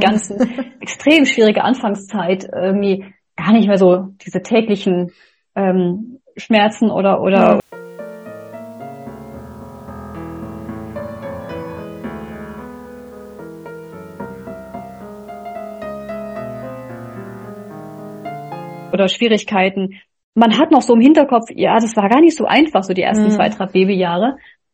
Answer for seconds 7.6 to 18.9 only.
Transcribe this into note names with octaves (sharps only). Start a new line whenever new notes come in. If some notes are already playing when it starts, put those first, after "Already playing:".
F3 A#4
A3 D5
A2 D#5
A#3 E5
C#3 F5
D2
E1
E1
E1
E3
A2
A2
F#1 D5
F2 C#5
E3 B4
G#3
D2
G#3
B3
B3
G#3
E3 A#4
E3 A#4
F#2 A4
C2 A#4
C2 E5
C2 F5
G#3
G#3 F5
F5
G#3 E5
C#2 D#5
G#3 E5
B2 E5
C4
A#2
G3
G#3
D#3
G#3
D3 F5
F3 G#5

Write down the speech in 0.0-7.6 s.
mhm. ganzen extrem schwierige Anfangszeit irgendwie gar nicht mehr so diese täglichen ähm, Schmerzen oder, oder, mhm.